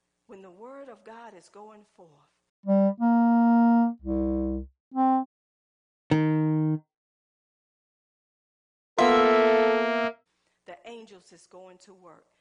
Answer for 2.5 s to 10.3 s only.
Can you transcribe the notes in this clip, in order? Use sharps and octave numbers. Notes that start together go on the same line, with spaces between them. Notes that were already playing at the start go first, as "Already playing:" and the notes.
G3
A#3
C2
C4
D#3
A#3 B3 F4 A4 E5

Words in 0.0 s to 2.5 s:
When the word of God is going forth,